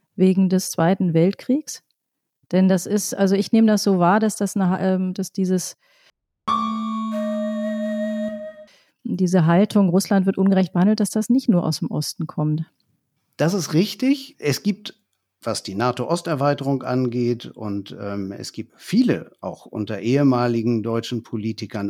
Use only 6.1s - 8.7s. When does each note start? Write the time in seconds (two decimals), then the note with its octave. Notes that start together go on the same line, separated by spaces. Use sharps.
6.48 A3 C#6 D6
7.12 D#5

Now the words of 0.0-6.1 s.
wegen des Zweiten Weltkriegs? Denn das ist, also ich nehme das so wahr, dass das eine, ähm, dass dieses,